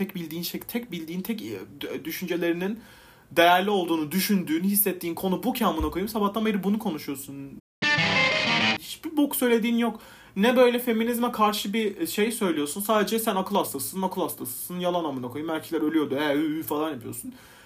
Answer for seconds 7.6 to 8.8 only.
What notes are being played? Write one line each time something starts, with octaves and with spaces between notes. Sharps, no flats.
D4
G2 E3
C#4 C5
C2 D#5
D#3 A#3
A2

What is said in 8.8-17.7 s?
Hiçbir bok söylediğin yok. Ne böyle feminizme karşı bir şey söylüyorsun. Sadece sen akıl hastasısın, akıl hastasısın. Yalan amına koyayım. Erkekler ölüyordu. E, falan yapıyorsun